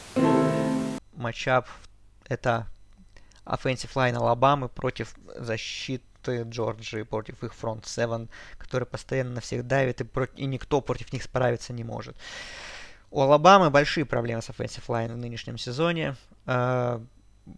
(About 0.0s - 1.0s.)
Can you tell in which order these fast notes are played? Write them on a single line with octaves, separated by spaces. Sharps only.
C4 D#3 E4 A3 C3